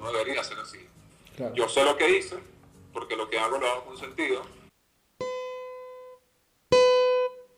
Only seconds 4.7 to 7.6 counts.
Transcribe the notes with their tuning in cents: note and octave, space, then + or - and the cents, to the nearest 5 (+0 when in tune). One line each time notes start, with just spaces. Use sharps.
B4 +45
B4 +30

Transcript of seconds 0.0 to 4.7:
no debería ser así yo sé lo que hice, porque lo que hago lo hago con sentido,